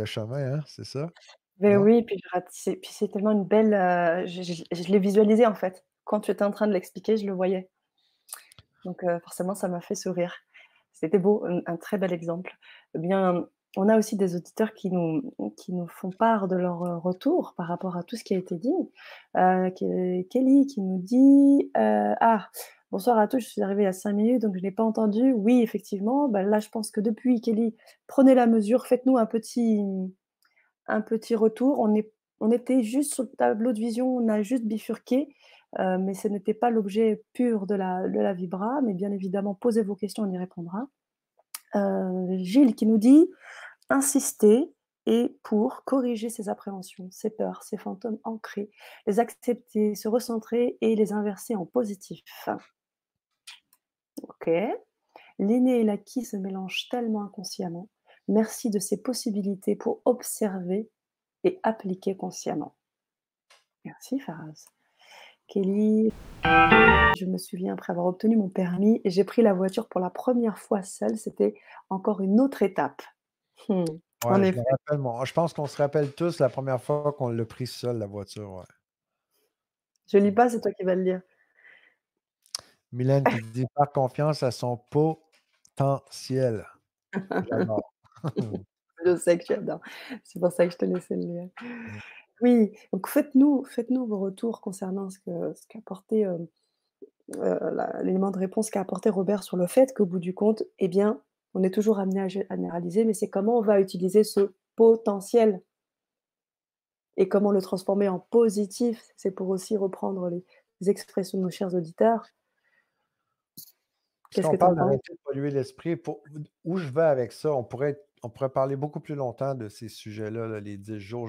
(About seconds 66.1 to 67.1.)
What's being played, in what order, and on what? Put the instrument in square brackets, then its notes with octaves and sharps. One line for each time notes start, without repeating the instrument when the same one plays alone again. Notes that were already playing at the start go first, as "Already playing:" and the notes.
[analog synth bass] B1 [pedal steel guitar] E3 G5
[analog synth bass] E1
[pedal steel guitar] A3 G4 A#4
[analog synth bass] D2 [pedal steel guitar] D5 A#5